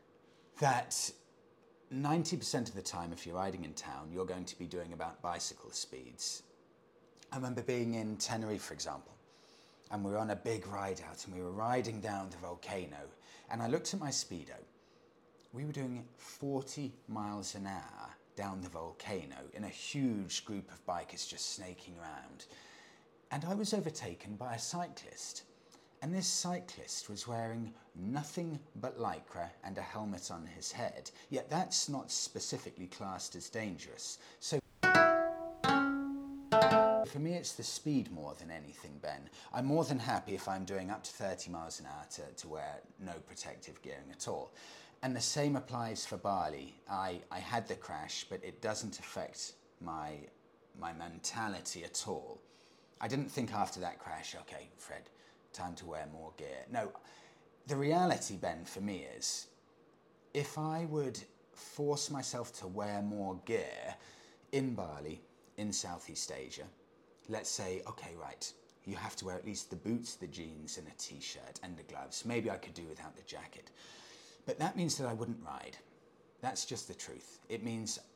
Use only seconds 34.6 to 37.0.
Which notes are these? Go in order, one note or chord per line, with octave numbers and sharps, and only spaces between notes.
F#4
E4
C4 C#4
A3
C4
A3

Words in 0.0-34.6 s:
that 90% of the time, if you're riding in town, you're going to be doing about bicycle speeds. I remember being in Tenerife, for example, and we were on a big ride out and we were riding down the volcano, and I looked at my speedo. We were doing 40 miles an hour down the volcano in a huge group of bikers just snaking around. And I was overtaken by a cyclist. And this cyclist was wearing nothing but lycra and a helmet on his head. Yet that's not specifically classed as dangerous. So